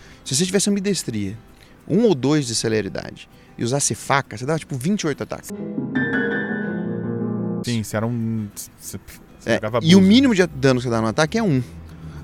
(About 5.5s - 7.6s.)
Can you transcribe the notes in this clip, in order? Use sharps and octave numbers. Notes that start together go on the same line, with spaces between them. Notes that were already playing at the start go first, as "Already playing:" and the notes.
Already playing: G3 G#3
E3
C#3
C#3 G6 A6
G#3 F#6 G#6
E3 G6 A6
G#3
F3
A#2
A#2
G#3
F3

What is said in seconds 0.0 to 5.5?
Se você tivesse ambidestria, um ou dois de celeridade, e usasse faca, você dava tipo 28 ataques.